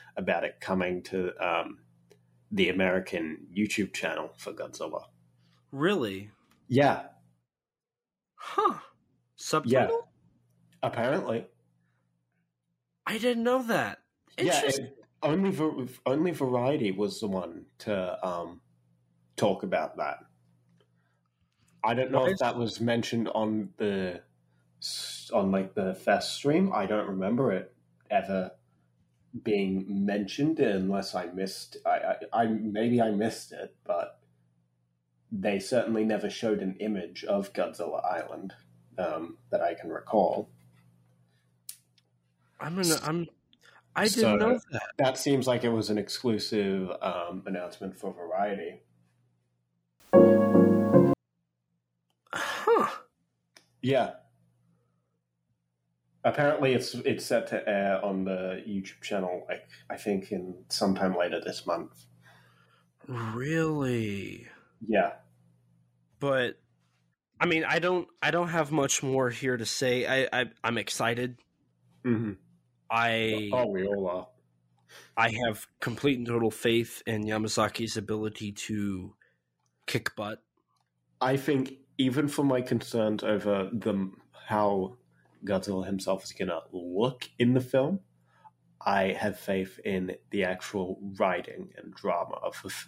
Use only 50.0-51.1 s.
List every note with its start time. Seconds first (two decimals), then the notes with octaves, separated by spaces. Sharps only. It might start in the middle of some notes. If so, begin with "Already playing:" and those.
50.13 G#2 F3 A#3 C#4 C#5
50.53 G#2 F3 A#3 C#4
50.93 C#3 F3 G#3 C5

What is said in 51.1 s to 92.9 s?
Huh. Yeah. Apparently, it's it's set to air on the YouTube channel. Like I think in sometime later this month. Really? Yeah. But I mean, I don't. I don't have much more here to say. I. I I'm excited. Mm-hmm. I. Oh, we all are. I have complete and total faith in Yamazaki's ability to kick butt. I think even for my concerns over the how Godzilla himself is going to look in the film, I have faith in the actual writing and drama of the,